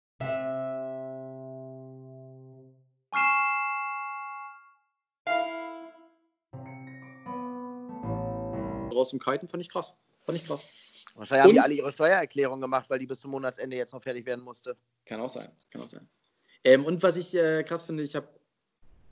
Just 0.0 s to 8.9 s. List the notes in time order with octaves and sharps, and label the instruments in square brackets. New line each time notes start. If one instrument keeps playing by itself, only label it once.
[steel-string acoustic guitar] C3 E5
[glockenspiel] G#5 C#6 F6 C7 E7
[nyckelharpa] E4 [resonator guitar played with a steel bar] F5
[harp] C3
C#7
A#6
D6
B3
A3
A1
C2